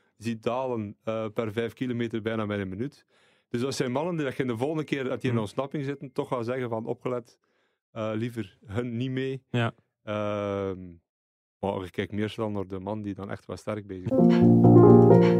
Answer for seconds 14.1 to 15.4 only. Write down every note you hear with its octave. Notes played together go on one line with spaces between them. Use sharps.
C4
F3 A#3
A#1
A#1 A#3
F4
G#4
A#2 G4
F3 A#4